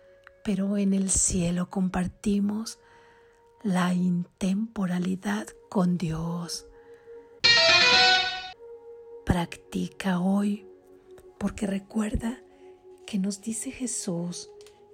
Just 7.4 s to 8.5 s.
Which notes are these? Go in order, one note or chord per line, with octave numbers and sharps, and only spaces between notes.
A#4
E5
F4
B4
F#4